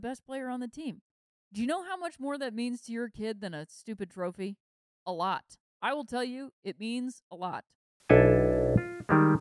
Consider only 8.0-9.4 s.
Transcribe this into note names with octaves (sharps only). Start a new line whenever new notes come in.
B1 D4 E4 A4 G#5 A5
F4
D#3 G3 G#3